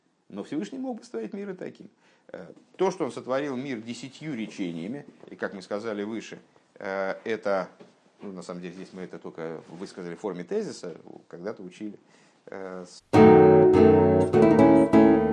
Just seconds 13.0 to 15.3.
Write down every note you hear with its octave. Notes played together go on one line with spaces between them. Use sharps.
F#2 D#3 F#3 A3 D#4 F#4
F#2 D#3 F#3 A3
D#2 D#3 A3 F#4
E4
D#4
C#4 E4
D#2 D#3 A3 C#4 E4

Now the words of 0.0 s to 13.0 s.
Но Всевышний мог бы ставить мир и таким. То, что он сотворил мир десятью речениями, и как мы сказали выше, это, ну, на самом деле здесь мы это только высказали в форме тезиса, когда-то учили, Э,